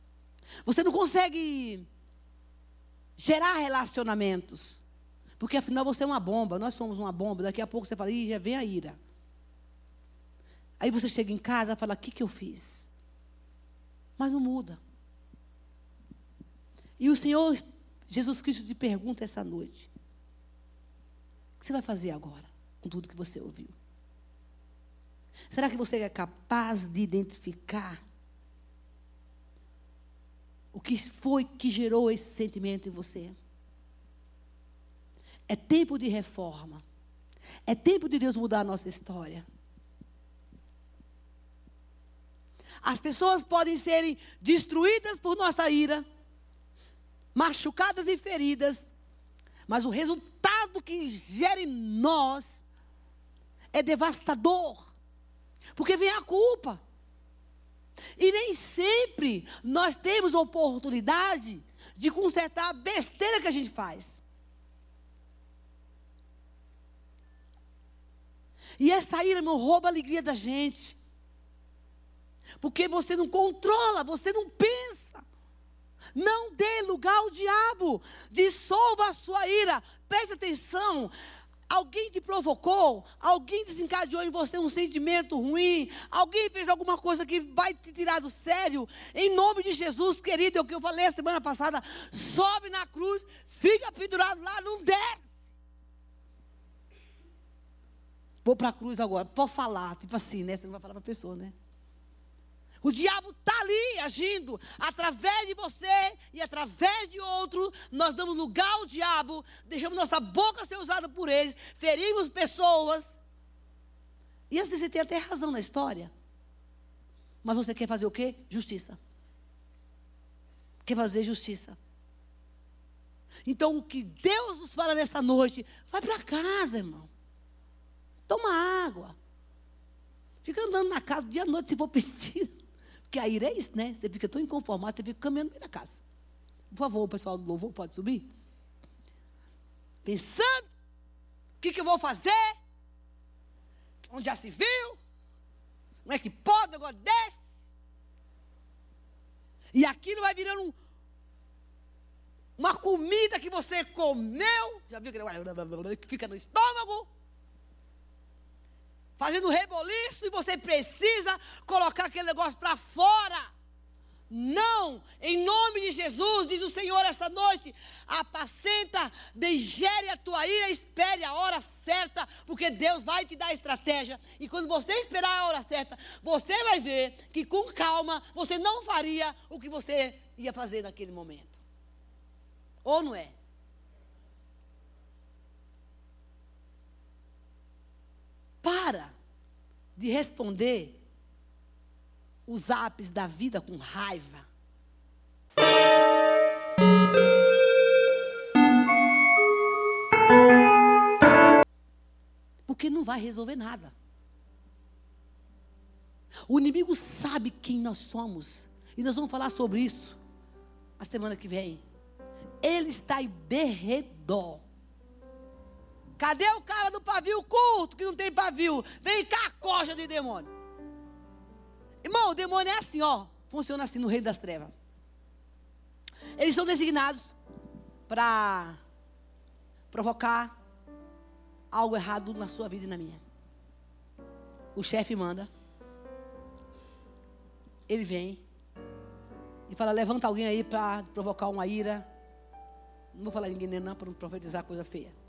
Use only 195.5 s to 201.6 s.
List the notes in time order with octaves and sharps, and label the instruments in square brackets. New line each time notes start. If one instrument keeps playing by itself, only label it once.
[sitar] D#4 A4 D5
[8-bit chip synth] F#3 G#4
A#4 C5
B3 D4
[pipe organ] F5 [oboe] C#6
[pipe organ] G#4
[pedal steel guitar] A4
B3
G#4
D4 E4 A4 C#5